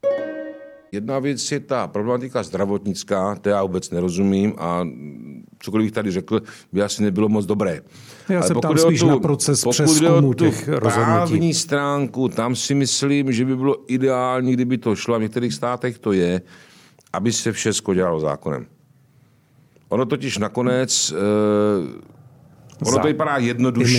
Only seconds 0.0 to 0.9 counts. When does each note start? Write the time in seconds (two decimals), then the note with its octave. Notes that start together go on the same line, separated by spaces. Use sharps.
0.03 C#5
0.10 F#4
0.18 D#4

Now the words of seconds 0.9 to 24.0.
Jedna věc je ta problematika zdravotnická, to já vůbec nerozumím a cokoliv bych tady řekl, by asi nebylo moc dobré. Já se ptám spíš tu, na proces přeskumu těch rozhodnutí. právní stránku, tam si myslím, že by bylo ideální, kdyby to šlo, a v některých státech to je, aby se všechno dělalo zákonem. Ono totiž nakonec, uh, ono to vypadá jednodušší.